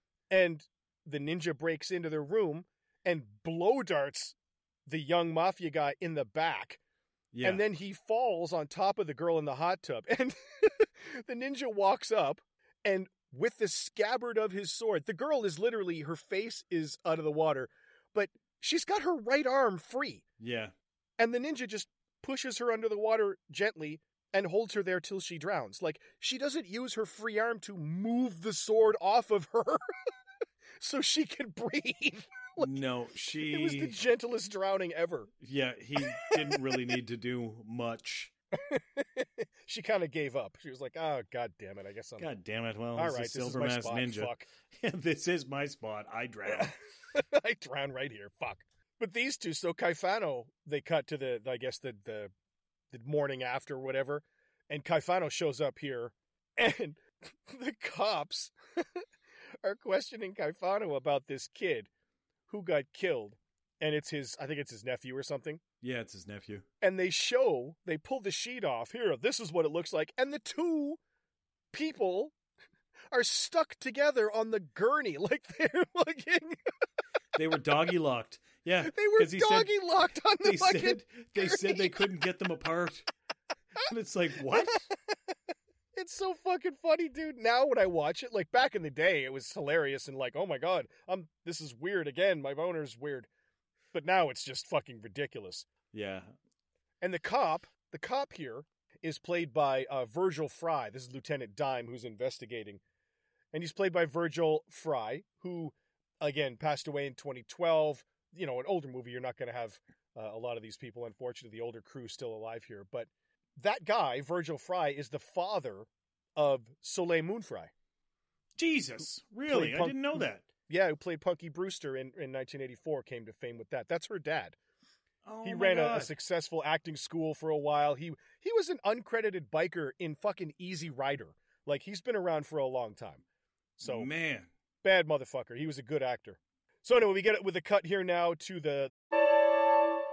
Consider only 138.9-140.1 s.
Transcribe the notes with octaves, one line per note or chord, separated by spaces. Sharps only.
E4 C#5 D5 A5